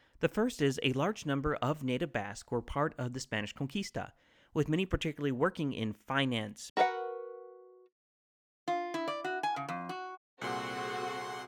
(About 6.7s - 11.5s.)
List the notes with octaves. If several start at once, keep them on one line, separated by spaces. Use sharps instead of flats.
F#4 A#4 B4 E5 F#5
F4
E4
D5
F#4
G#5
C#3
F2
F#4
C2 A#2 C4 F#4 G#4 A4 F#5 C6